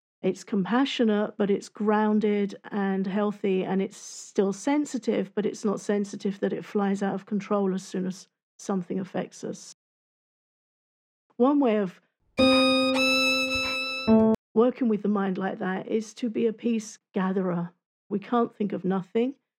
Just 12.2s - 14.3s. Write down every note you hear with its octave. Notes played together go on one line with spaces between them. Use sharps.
C4 D#6
E6
E6
A3